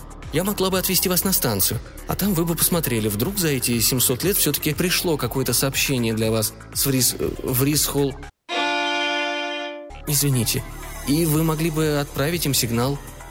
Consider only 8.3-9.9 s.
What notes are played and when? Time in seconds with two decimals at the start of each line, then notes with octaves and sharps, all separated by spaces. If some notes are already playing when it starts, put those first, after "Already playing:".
8.49 D4 F4